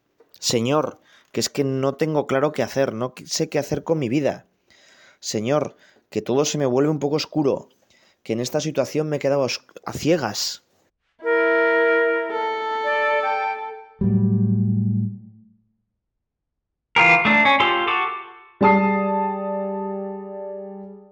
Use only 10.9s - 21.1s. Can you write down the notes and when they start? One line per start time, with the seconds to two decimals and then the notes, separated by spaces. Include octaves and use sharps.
11.24 E4 A#4
12.32 A4
12.84 D5
13.22 G5
14.01 A2 F#3 G3
16.96 E3 F4 G4 A#4
17.25 A3 D4
17.45 C#4
17.60 F4 G4 A4 C6
17.87 F#4 G4 A4 D6
18.61 G3 G#4 A5 D#6 C7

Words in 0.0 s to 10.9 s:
Señor, que es que no tengo claro qué hacer, no sé qué hacer con mi vida. Señor, que todo se me vuelve un poco oscuro, que en esta situación me he quedado a ciegas.